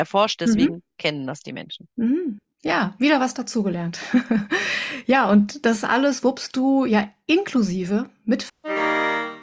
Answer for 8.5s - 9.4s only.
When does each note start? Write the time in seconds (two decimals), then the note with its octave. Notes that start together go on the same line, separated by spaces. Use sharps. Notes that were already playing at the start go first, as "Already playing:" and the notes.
8.65 D#4
8.68 G3
8.71 A#3
8.75 D#3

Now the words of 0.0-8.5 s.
erforscht, Mhm. deswegen kennen das die Menschen. Mhm. Ja, wieder was dazugelernt. ja, und das alles wuppst du ja inklusive mit,